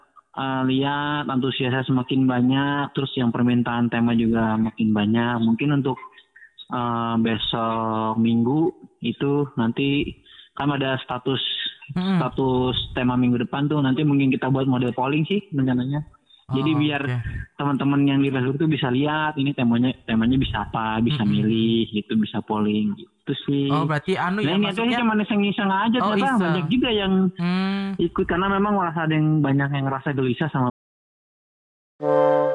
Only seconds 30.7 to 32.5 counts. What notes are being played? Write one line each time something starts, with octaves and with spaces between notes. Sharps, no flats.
D3 C5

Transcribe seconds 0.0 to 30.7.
eh, lihat antusiasnya semakin banyak terus yang permintaan tema juga makin banyak mungkin untuk eh, besok minggu itu nanti kan ada status Hmm. status tema minggu depan tuh nanti mungkin kita buat model polling sih rencananya jadi Oh, biar oke. teman-teman yang di Facebook tuh bisa lihat ini temanya temanya bisa apa bisa Mm-mm. milih gitu bisa polling gitu sih Oh, berarti anu Nah, ya ini maksudnya. cuma iseng-iseng aja Oh, ternyata iseng. banyak juga yang Hmm, ikut karena memang merasa ada yang banyak yang ngerasa gelisah sama